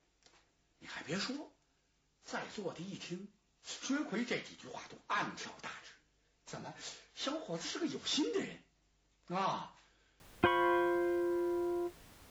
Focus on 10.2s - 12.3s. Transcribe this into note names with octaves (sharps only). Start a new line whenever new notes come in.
F4 C5 B5 C#6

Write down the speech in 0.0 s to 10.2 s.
你还别说，在座的一听薛奎这几句话，都暗挑大指。怎么，小伙子是个有心的人啊？